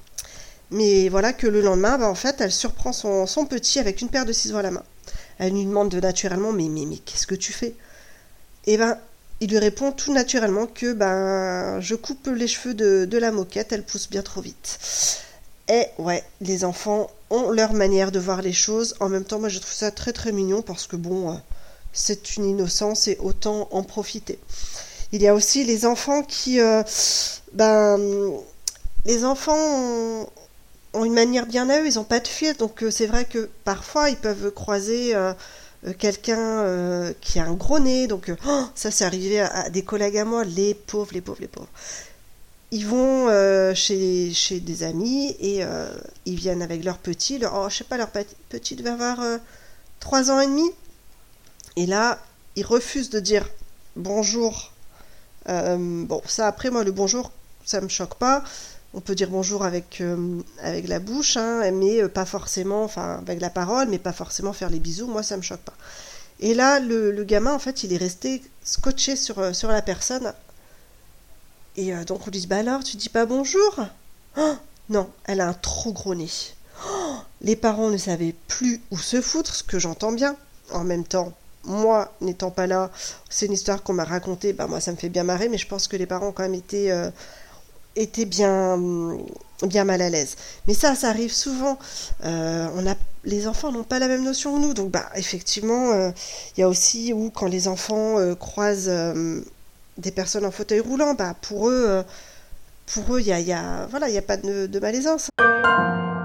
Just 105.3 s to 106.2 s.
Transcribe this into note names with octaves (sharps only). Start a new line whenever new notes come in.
A#3 D6 G6
A#3
C6 F6
F3